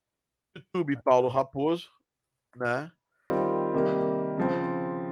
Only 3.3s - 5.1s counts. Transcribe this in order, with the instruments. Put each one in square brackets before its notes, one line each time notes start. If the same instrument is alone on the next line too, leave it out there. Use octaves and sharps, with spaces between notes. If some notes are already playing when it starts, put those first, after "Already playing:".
Already playing: [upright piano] D#3 G3 C4 F4
C3 D#3 G3 A#3
C#3 F3 C4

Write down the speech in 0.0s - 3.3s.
YouTube Paulo Raposo, né?